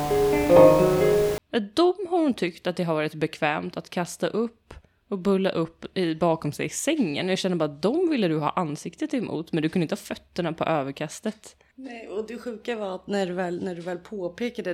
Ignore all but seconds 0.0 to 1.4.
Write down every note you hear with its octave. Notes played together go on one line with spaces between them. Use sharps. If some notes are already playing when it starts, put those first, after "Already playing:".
Already playing: D3
G#4
D4
F3
D#3 D#5
F#3
G#4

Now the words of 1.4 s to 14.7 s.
De har hon tyckt att det har varit bekvämt att kasta upp och bulla upp i, bakom sig i sängen. Jag känner bara, de ville du ha ansiktet emot, men du kunde inte ha fötterna på överkastet. Nej, och det sjuka var att när du väl, när du väl påpekade